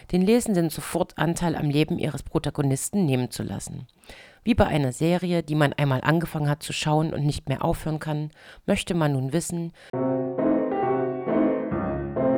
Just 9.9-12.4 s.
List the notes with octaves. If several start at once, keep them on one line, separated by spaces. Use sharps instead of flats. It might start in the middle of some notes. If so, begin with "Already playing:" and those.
C3 F#4
E3 A3 C4 D#4
G4
C3 F#4
E3 A3 C4 D#4
C#2
C3 F3 A3 C4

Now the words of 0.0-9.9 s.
den Lesenden sofort Anteil am Leben ihres Protagonisten nehmen zu lassen. Wie bei einer Serie, die man einmal angefangen hat zu schauen und nicht mehr aufhören kann, möchte man nun wissen,